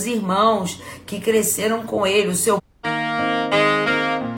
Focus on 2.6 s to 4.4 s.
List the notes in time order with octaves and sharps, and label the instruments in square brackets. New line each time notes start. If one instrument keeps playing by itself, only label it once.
[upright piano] D#3 [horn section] A#3
[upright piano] C4 D#4
[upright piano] D#3 [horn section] G#3
[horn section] A#3 [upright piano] C4 D#4
[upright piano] A#2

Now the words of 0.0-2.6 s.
irmãos que cresceram com ele, o seu